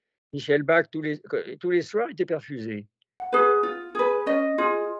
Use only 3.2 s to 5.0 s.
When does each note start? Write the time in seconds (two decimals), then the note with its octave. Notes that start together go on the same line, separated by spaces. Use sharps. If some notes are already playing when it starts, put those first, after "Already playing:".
Already playing: F#5
3.32 G#4 B4
3.63 F4
3.95 G#4 B4
4.26 C#4 D#5
4.58 F4 G#4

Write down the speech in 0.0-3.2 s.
Michel Bach, tous les, tous les soirs, il était perfusé